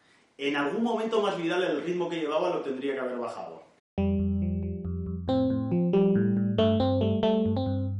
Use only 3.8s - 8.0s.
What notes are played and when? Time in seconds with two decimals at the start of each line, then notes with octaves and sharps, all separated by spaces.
3.98 F2 G3
4.19 F2
4.42 F3
4.63 F3
4.85 F2
5.06 F2
5.28 A2 C4
5.50 A2
5.71 F3
5.93 F3 G3
6.16 A2
6.37 A2
6.58 G2 A3
6.80 G2 C4
7.01 G3 A3
7.23 G3 A3
7.46 G2
7.57 C4
7.66 G2